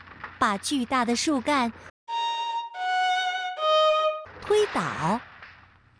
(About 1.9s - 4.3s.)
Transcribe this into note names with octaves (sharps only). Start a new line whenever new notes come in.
A#5
F#5
D#5